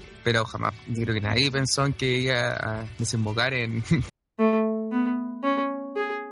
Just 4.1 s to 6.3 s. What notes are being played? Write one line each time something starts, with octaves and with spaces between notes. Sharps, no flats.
A3
B3
C#4
G#4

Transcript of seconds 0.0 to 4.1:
pero jamás, yo creo que nadie pensó en que iba a desembocar en,